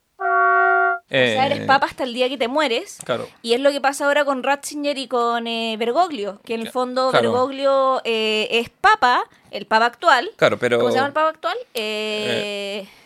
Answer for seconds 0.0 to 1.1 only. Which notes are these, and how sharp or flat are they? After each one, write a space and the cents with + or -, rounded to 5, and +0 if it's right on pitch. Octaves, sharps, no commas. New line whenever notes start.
F#4 +30 F5 +0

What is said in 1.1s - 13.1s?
sea, Eh, eres papa hasta el día que te mueres. Claro. Y es lo que pasa ahora con Ratzinger y con eh, Bergoglio, que en el fondo claro. Bergoglio eh, es papa, el papa actual. Claro, pero. ¿Cómo se llama el papa actual? Eh,